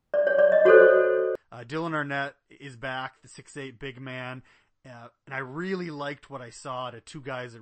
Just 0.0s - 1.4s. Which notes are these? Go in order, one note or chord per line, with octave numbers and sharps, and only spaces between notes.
D5
C#5
D5
D#5
F#4 A4 C5 C#5